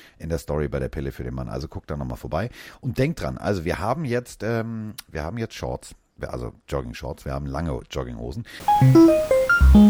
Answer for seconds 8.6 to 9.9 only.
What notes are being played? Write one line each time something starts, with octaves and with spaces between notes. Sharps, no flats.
G#5
C3
E4
D#5
C5
F6
C2
G#3